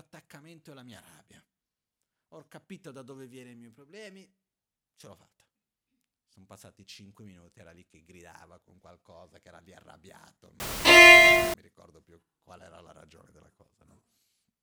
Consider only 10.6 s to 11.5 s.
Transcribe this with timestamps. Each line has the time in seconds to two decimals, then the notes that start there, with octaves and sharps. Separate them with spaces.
10.84 F4 E5